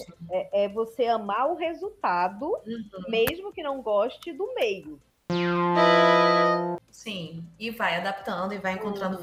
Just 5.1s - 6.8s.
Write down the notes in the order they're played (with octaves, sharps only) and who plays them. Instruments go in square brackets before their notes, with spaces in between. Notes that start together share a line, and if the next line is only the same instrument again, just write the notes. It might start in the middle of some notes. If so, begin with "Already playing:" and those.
[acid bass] F3
[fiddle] E4 B4 [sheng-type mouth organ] D#5